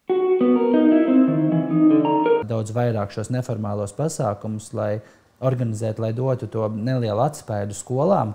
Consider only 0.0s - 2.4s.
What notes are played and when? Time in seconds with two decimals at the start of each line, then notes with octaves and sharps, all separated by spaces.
0.10 F#4
0.41 B3
0.56 A#4
0.74 D#4
0.92 E4
1.08 C4
1.28 D#3
1.52 E3
1.71 D#4
1.91 D3
2.05 A#5
2.26 A#4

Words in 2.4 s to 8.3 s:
daudz vairāk šos neformālos pasākumus, lai organizēt, lai dotu to nelielu atspēju skolām,